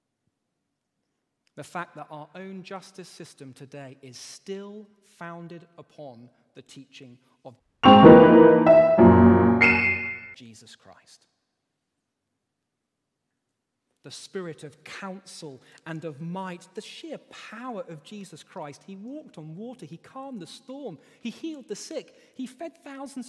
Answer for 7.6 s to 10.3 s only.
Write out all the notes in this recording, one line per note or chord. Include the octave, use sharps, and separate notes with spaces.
G#2 C4 C#6 F7
E3 F3 A#3 D#4 B4
E5
F#2 A#2 F3
C7 C#7 D#7 E7